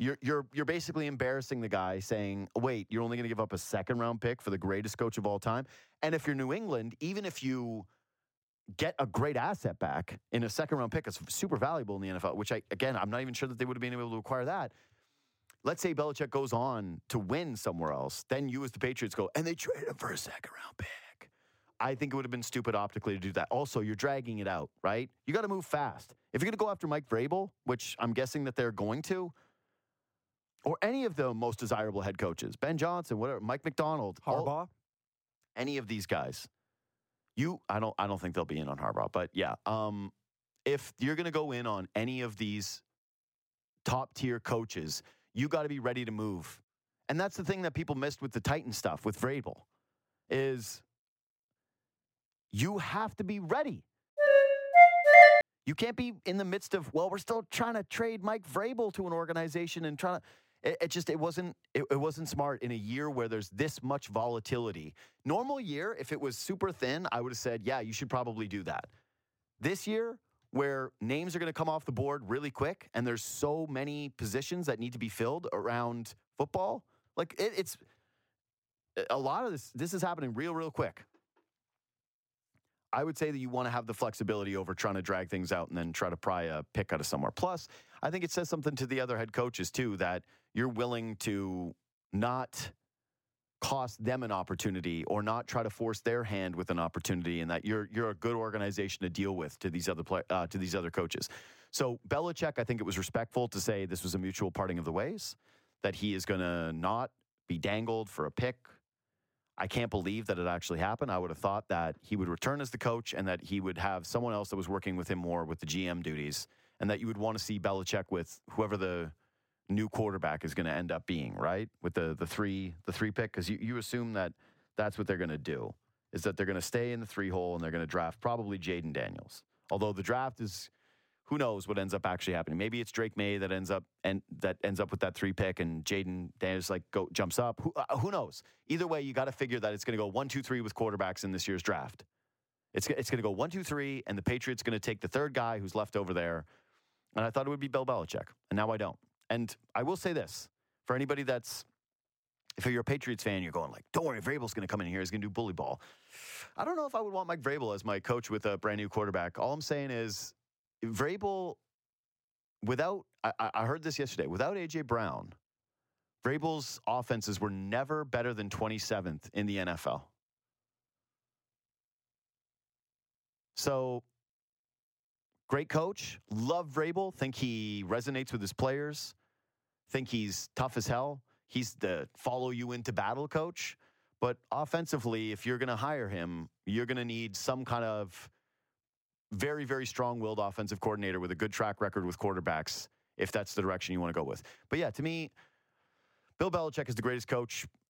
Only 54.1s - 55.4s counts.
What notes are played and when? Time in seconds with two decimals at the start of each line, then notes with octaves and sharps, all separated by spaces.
54.18 D5
54.27 C#5
54.74 F5
55.05 D5
55.14 F5
55.22 D5